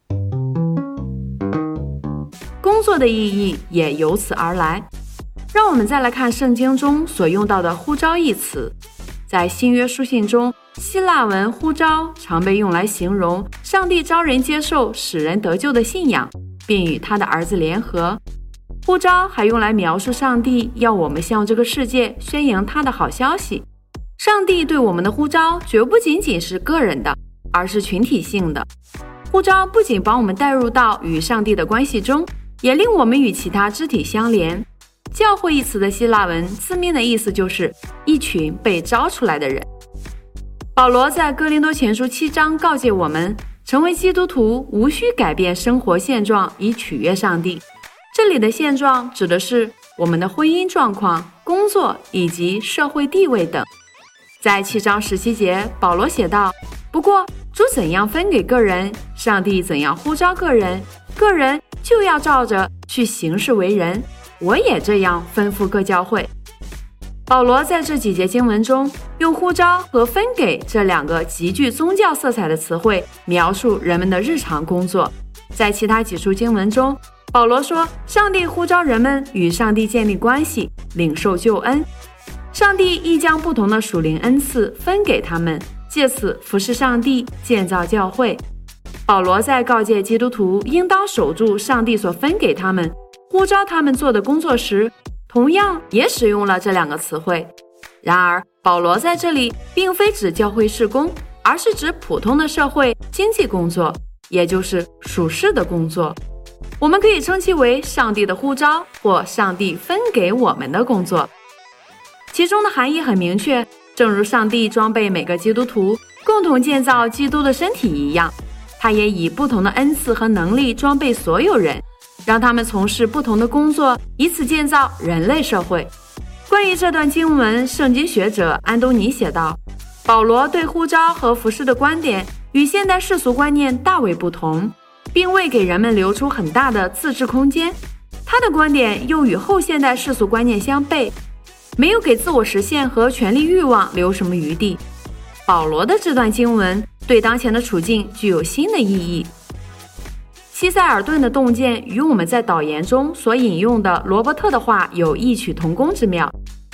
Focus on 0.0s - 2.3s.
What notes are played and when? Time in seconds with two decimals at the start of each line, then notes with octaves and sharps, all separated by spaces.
0.10 G2
0.32 C3
0.55 E3
0.77 C#4
0.97 C2
1.41 G2
1.54 D#3
1.76 C#2
2.04 D2